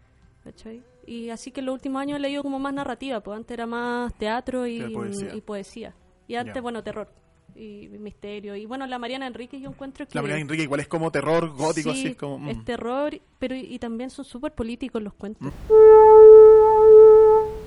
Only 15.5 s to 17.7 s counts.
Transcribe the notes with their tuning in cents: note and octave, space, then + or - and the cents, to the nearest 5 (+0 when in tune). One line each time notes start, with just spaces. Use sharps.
A4 -20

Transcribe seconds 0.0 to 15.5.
¿Cachai? Y así que en los últimos años he leído como más narrativa, pues antes era más teatro y, poesía. y poesía. Y antes, bueno, terror y misterio. Y bueno, la Mariana Enríquez yo encuentro que... La María Enrique igual es como terror gótico, sí, así es como... mm, es terror, pero y, y también son súper políticos los cuentos.